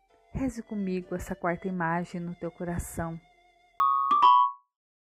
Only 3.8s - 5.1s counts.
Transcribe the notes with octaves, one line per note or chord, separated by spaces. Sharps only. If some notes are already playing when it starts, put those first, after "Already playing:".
Already playing: C#6 D#6
D6
B5 C#6